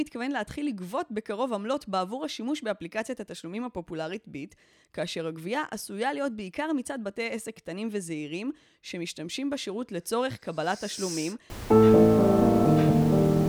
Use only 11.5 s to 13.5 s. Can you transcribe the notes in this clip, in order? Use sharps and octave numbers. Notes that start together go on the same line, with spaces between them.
A2 A4
A1
G3
A#3
D#3
D#2
G3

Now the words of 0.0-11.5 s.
מתכוון להתחיל לגבות בקרוב עמלות בעבור השימוש באפליקציית התשלומים הפופולרית ביט, כאשר הגבייה עשויה להיות בעיקר מצד בתי עסק קטנים וזעירים, שמשתמשים בשירות לצורך קבלת תשלומים,